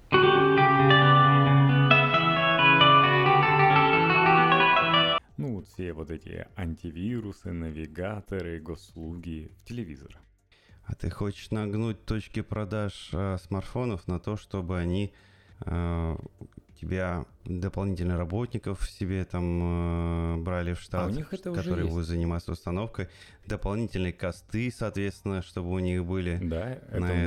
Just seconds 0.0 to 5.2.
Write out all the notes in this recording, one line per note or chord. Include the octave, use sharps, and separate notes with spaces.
D3 F#4
G4
C#4
C#3 G4
C#3
D5
B3
C#3
C#3
B3
B3 E5
E3 E5
E3 C#5
C#3 B4
C#3 D5
B3 F#4
D3 G4
A4
D3
G4
C#4
A4
E3 A4
F#4
E3
G4
B3
C#5
B3 B4
E5
E3
D5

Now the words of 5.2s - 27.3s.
Ну, вот все вот эти антивирусы, навигаторы, госуслуги в телевизор. А ты хочешь нагнуть точки продаж э, смартфонов на то, чтобы они э, тебя дополнительных работников себе там э, брали в штат, а у них это которые будут заниматься установкой, дополнительные косты, соответственно, чтобы у них были. Да, это на у это.